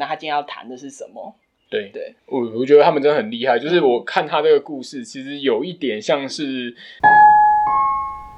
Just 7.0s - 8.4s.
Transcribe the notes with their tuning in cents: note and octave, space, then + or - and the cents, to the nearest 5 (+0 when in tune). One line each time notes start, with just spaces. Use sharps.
G#5 +30
C#6 -35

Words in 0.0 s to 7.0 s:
那他今天要谈的是什么？对对，我我觉得他们真的很厉害。就是我看他这个故事，其实有一点像是